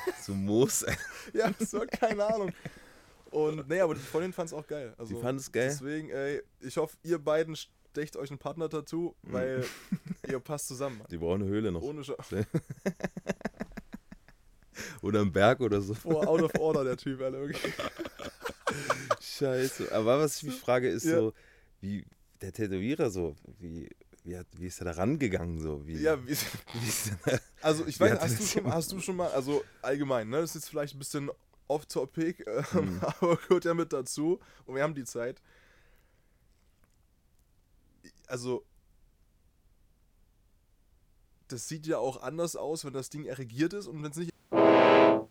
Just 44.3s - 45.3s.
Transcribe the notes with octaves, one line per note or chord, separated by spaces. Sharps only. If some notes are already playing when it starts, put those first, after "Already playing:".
E2 A2 C3 G#3 E4